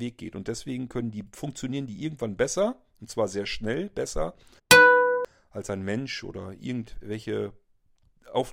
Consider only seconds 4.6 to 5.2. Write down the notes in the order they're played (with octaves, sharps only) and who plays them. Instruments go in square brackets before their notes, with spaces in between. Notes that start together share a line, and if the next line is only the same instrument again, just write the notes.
[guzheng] B4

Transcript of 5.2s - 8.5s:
als ein Mensch oder irgendwelche auf